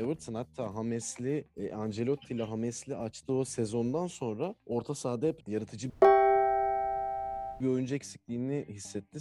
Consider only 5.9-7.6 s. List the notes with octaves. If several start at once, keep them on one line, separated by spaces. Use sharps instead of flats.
G4 E5 G5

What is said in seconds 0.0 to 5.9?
Everton hatta Hamesli, e, Ancelotti ile Hamesli açtığı o sezondan sonra orta sahada hep yaratıcı